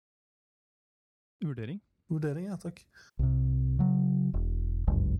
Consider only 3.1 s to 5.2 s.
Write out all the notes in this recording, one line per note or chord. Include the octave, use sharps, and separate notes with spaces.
C2 C3
C#3 F#3
E1
G1 C#2 F#2